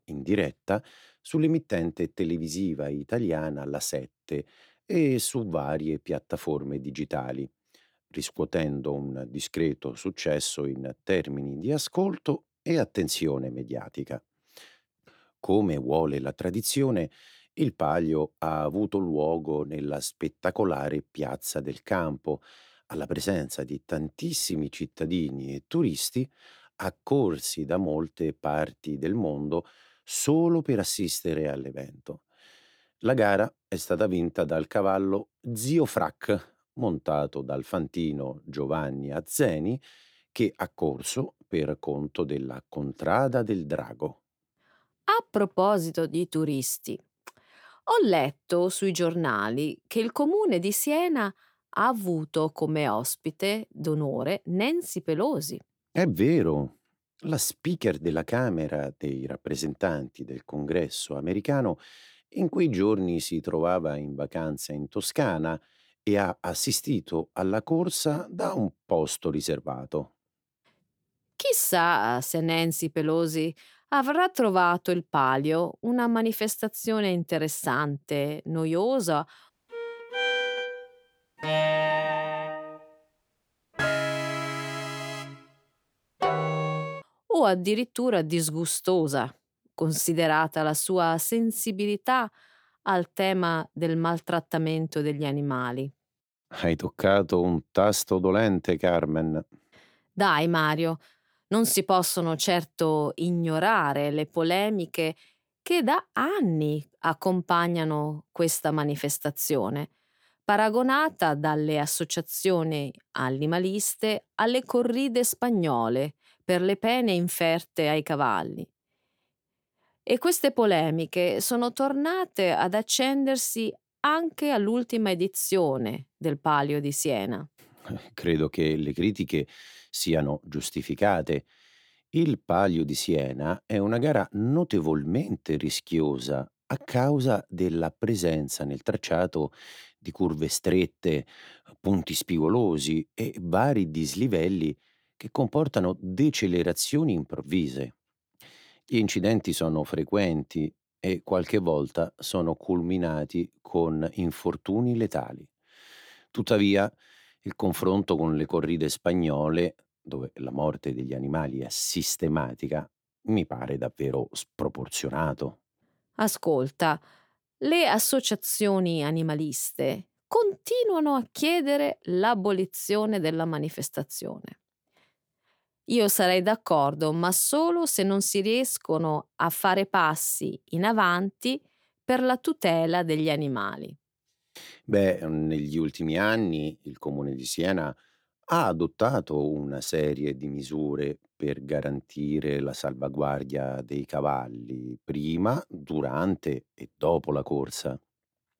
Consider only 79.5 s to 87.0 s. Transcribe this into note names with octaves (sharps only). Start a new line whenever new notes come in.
A#4
B4 G5
D#3 G5 A#5
C#3 E4 G#4 D#5 E5 C6 F6 G#6
D#3 F#4 G4 B4 C#5 E5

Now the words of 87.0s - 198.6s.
o addirittura disgustosa, considerata la sua sensibilità al tema del maltrattamento degli animali. Hai toccato un tasto dolente, Carmen. Dai, Mario, non si possono certo ignorare le polemiche che da anni accompagnano questa manifestazione, paragonata dalle associazioni animaliste alle corride spagnole per le pene inferte ai cavalli. E queste polemiche sono tornate ad accendersi anche all'ultima edizione del Palio di Siena. Credo che le critiche siano giustificate. Il Palio di Siena è una gara notevolmente rischiosa a causa della presenza nel tracciato di curve strette, punti spigolosi e vari dislivelli che comportano decelerazioni improvvise. Gli incidenti sono frequenti e qualche volta sono culminati con infortuni letali. Tuttavia, il confronto con le corride spagnole, dove la morte degli animali è sistematica, mi pare davvero sproporzionato. Ascolta, le associazioni animaliste continuano a chiedere l'abolizione della manifestazione. Io sarei d'accordo, ma solo se non si riescono a fare passi in avanti per la tutela degli animali. Beh, negli ultimi anni il Comune di Siena ha adottato una serie di misure per garantire la salvaguardia dei cavalli prima, durante e dopo la corsa.